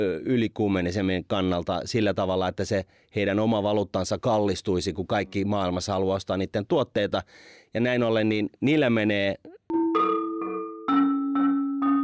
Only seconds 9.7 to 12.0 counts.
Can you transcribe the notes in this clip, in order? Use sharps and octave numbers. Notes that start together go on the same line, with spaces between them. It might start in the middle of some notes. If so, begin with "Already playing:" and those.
Already playing: E4
A4 D#6
A4
C#4 E6
C#4 E6
C#4 D#6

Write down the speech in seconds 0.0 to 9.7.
ylikuumenemisen kannalta sillä tavalla, että se heidän oma valuuttansa kallistuisi, kun kaikki maailmassa haluaa ostaa niiden tuotteita. Ja näin ollen, niin niillä menee